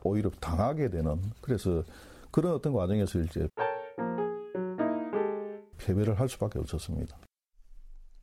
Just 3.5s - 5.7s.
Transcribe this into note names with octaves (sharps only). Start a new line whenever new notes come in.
A4 A#4 C#5 G5 A5
F3 A#3
G#4
F#3
A#3 D#4 E4
G#3 G4 A4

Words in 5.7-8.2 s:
패배를 할 수밖에 없었습니다.